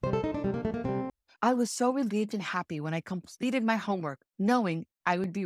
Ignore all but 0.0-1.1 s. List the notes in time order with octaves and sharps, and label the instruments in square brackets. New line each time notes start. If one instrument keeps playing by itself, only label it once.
[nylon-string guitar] C3 C5
G3
A4
D#4
D4
C3 G3
A#3
A3
A#3
C3 G3 C4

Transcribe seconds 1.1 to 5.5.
I was so relieved and happy when I completed my homework, knowing I would be